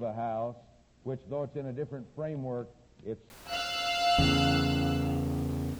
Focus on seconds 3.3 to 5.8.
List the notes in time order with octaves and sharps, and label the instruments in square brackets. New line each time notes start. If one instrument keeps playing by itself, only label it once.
[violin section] F5 E6 F#6
[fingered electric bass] E2 C#3